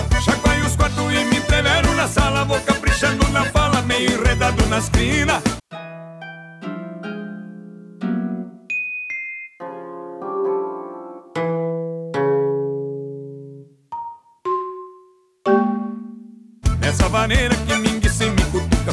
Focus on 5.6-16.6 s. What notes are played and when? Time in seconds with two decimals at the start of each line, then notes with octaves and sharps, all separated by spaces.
5.71 E3 D#5 G#5
6.21 G5
6.61 F3 G3 D4 E4 F4
7.03 G#3 G#4 G5 F6
8.01 F#3 G3 A#3 B3 C#4 E4
8.70 D#7
9.10 C7
9.60 C#3 F3
10.21 G3 C#4 D4 G4
10.44 F3 E4 G4 A4
11.35 E3
12.14 C#3
13.92 A#5
14.45 F#4 C6
15.46 G#3 A#3 G4 D5 G5 C#6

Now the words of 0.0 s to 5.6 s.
Chacoalho os quartos e me entrevero na sala Vou caprichando na fala, meio enredado nas crinas